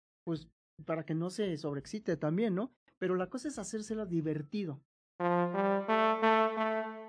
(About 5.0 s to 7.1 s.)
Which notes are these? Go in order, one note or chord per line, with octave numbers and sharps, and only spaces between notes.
F3
G3
A3
A3
A3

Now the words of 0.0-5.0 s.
pues, para que no se sobreexcite también, ¿no? Pero la cosa es hacérsela divertido.